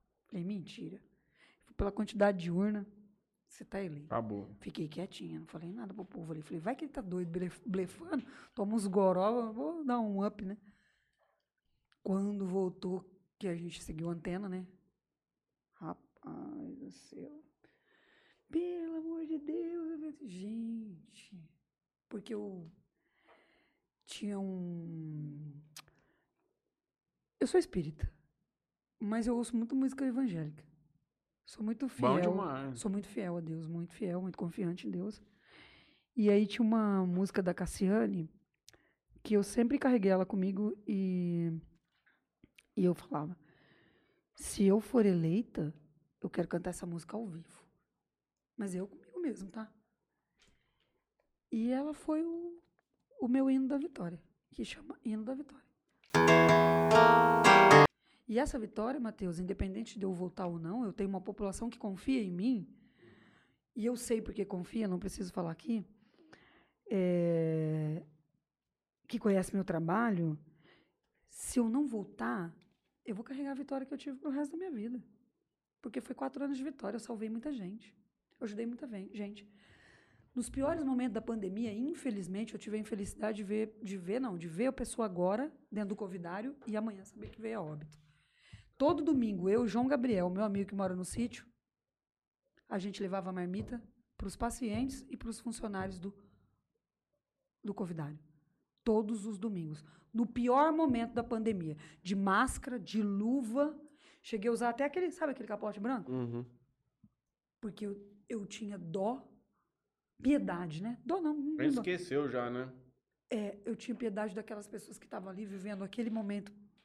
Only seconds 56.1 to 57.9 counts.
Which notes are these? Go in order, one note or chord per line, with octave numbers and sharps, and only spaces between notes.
E2
E3 C5 C#5
E3
A3 A#3
G3 A#3 G4 C5 C#5 F#5
D3 D#4 F#4 G#4